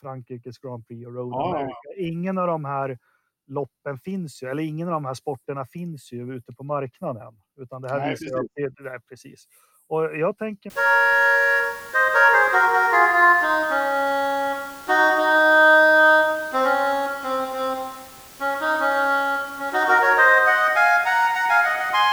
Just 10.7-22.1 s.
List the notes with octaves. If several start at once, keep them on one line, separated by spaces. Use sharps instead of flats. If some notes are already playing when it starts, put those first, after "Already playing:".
A#4 C#5
C5 D#5
A#4 C#5
G#4 C5
F#4 A#4
F#4 A#4
F4 G#4
F4
D#4
C#4
D#4 F#4
D#4
C4
C#4
C4
C4
C#4
D#4
C#4
C#4
D#4 F#4
F#4 A#4
A#4 C#5
C5 D#5
D#5 F#5
F5 G#5
F#5 A#5
F#5 A#5
F5 G#5
D#5 F#5
D#5 F#5
G#5 C6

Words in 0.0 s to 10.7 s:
Frankrikes Grand Prix och Road Ja. America. Ingen av de här loppen finns ju, eller ingen av de här sporterna finns ju ute på marknaden. Utan det här Nej, visar att det, det är precis. Och jag tänker